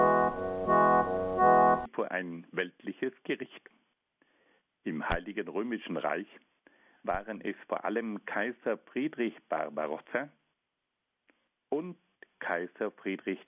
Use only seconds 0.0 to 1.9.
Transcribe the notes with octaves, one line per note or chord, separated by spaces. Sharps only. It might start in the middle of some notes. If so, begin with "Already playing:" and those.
Already playing: E3 G#3 B3 F#4
F#2
E3 G#3 B3 F#4
F#2
E3 G#3 B3 F#4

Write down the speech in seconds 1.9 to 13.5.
vor ein weltliches Gericht. Im Heiligen Römischen Reich waren es vor allem Kaiser Friedrich Barbarossa und Kaiser Friedrich